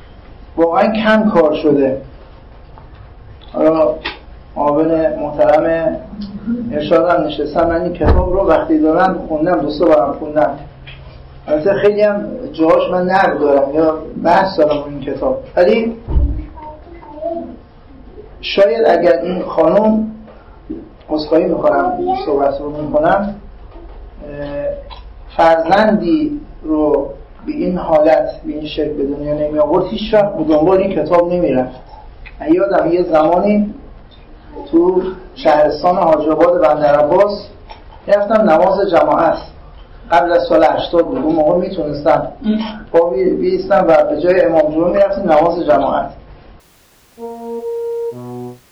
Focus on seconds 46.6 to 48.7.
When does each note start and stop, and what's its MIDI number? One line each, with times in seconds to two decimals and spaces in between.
47.20 47.57 58
47.62 48.08 70
48.13 48.49 47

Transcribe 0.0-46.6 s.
واقعا کم کار شده. حالا معاون محترم ارشاد هم نشستم من این کتاب رو وقتی دارم خوندم دوستا برم خوندم. البته خیلی هم جاهاش من نقد دارم یا بحث دارم این کتاب. ولی شاید اگر این خانم مصخایی می‌کنم صحبت رو می‌کنم. فرزندی رو به این حالت به این شکل به دنیا نمی آورد هیچ وقت به دنبال این کتاب نمی رفت یادم یه زمانی تو شهرستان حاج آباد بندر عباس رفتم نماز جماعت قبل از سال 80 بود. اون موقع می‌تونستم. با بیستم و به جای امام جمعه می‌رفتیم نماز جماعت.